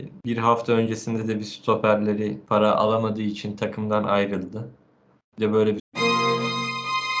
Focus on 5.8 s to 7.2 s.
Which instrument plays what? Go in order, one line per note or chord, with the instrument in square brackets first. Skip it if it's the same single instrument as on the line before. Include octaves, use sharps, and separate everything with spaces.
[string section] C3 F3 A#3 C6 D#6
C6 D#6
C6 D#6